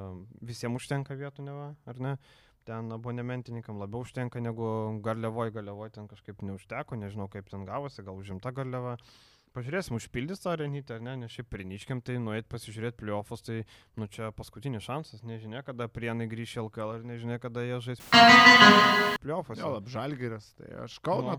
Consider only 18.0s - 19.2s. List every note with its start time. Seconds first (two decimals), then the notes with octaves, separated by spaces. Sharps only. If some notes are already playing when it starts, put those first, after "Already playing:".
18.14 A#3
18.29 B3
18.46 B3
18.62 G#3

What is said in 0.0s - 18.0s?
visiems užtenka vietų, ne, ar ne? Ten abonementininkam labiau užtenka negu garliavoj, garliavoj ten kažkaip neužteko, nežinau kaip ten gavosi, gal užimta garliava. Pažiūrėsim, užpildys tą arenytę ar ne, nes šiaip priniškiam, tai nueit pasižiūrėti pliofus, tai nu čia paskutinis šansas, nežinia, kada prienai grįš į LKL ir nežinia, kada jie žais